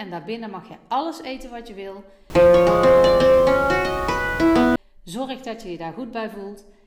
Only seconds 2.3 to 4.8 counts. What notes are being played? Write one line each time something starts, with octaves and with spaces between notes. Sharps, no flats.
F3
C#5
G#3
C4
D5
C4
C#4
F#4
D#5
B4
E4
B3